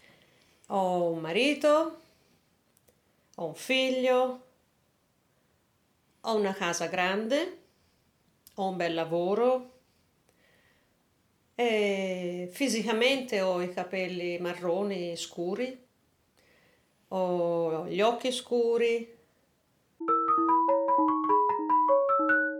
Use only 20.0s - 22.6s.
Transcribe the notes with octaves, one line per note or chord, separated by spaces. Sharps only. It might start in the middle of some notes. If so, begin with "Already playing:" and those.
Already playing: E4
A#4 E6
D#6
E4
B5
C#5 A#5
B5
D#4
C#6
C#6
G#4 B5
A#5
D#4
B5
C#5 C#6
E6
D#4
F#6